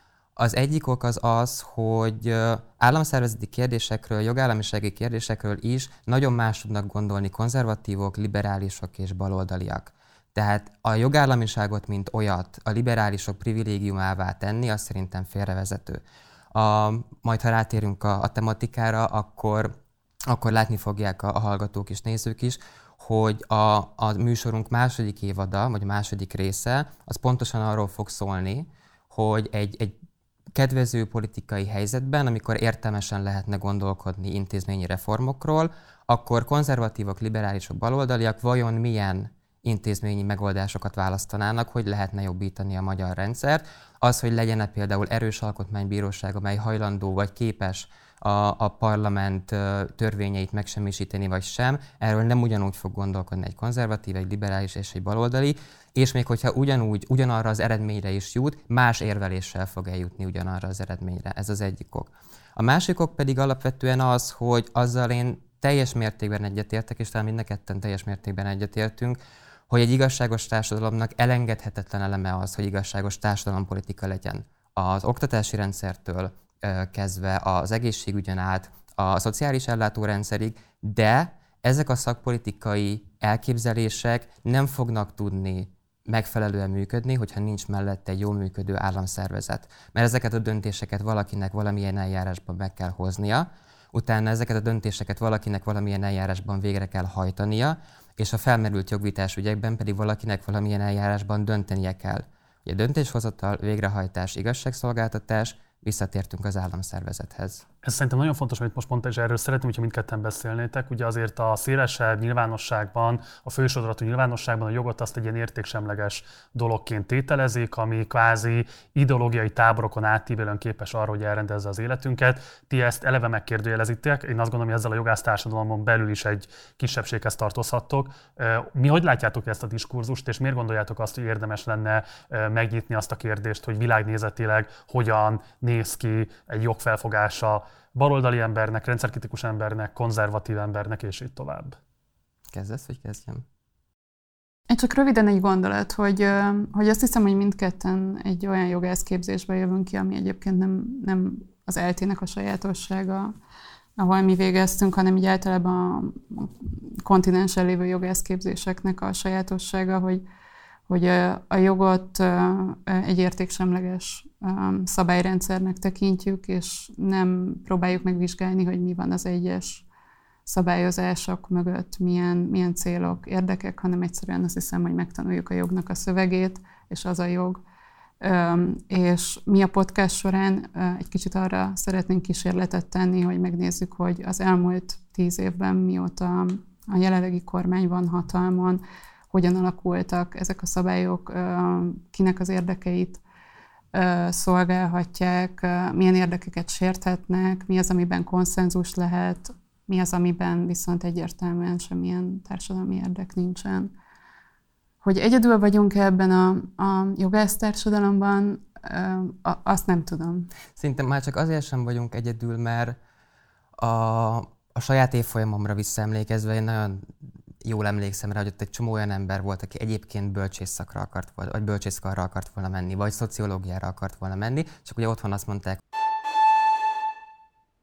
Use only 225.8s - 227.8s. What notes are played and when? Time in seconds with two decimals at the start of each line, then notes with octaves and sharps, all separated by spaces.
225.93 A5
226.25 A5